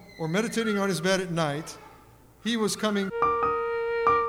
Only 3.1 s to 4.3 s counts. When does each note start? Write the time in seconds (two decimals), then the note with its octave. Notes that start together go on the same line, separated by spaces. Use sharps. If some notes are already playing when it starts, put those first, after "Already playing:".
Already playing: A#4
3.22 D6
3.43 D#6
4.07 D6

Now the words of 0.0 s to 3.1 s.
or meditating on his bed at night, he was coming